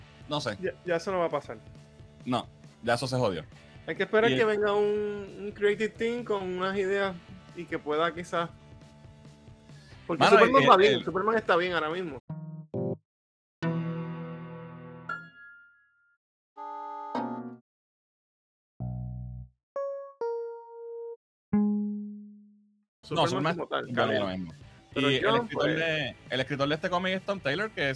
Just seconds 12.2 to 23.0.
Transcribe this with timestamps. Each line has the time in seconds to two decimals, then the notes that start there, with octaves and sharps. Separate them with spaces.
12.30 D#3 F3
12.74 G#2 B2 D#3 F3 G3
13.63 F2 B2 E3
15.09 F6 G#6
16.57 D4 G#4
17.15 B2 F3 A#3 C#4 D#4
18.80 B1
19.76 C#5
20.21 A#4
21.53 G#3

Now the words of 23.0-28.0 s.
Superman, no, Superman como tal. bueno, cabrón. ahora mismo. Pero y el, escritor pues- de, el escritor de este cómic es Tom Taylor, que